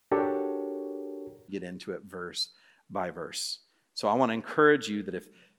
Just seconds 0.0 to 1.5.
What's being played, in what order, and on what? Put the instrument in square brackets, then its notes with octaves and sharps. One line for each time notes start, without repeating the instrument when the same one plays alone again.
[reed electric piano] D4 F#4 G4 A4 A#4 C#5